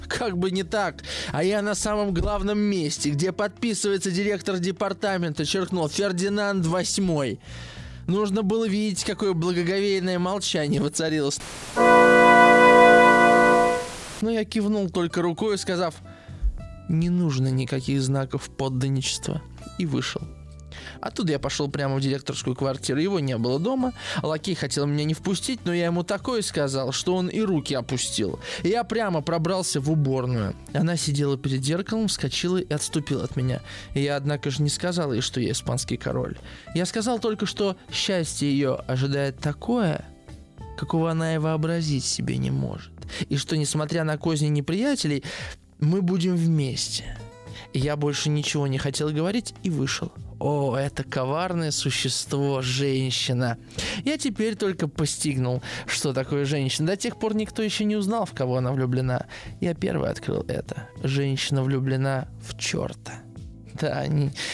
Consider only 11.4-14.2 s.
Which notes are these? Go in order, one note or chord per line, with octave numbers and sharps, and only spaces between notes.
D3 F3 A#3 B4